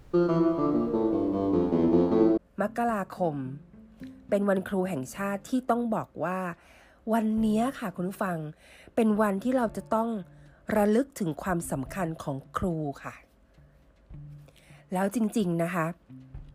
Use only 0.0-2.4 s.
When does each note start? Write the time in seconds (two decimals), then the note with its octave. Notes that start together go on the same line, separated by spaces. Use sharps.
0.13 F3
0.28 E3
0.58 D3
0.73 A#2
0.93 A2
1.12 G2
1.32 G2
1.52 F2
1.71 E2
1.91 F2
2.11 A2